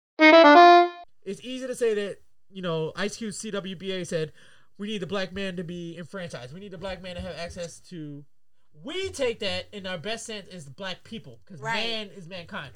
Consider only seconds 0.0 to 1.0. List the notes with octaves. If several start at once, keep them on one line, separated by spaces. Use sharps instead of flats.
D#4
E4
D4
F4